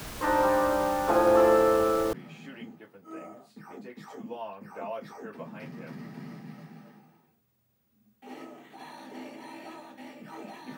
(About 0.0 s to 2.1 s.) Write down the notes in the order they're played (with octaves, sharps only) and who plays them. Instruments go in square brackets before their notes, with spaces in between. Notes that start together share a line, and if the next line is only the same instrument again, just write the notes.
[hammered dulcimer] G3 D4 D#4 C5
G3
A2 F3 G#5
D5 E5 C6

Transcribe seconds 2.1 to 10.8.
he's shooting different things. He takes too long. Daleks appear behind him. You